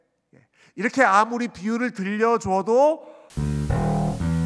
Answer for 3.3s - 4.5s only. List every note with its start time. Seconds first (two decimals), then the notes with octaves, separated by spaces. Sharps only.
3.37 D2
3.69 D#1
4.20 E2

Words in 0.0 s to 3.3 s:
예, 이렇게 아무리 비유를 들려줘도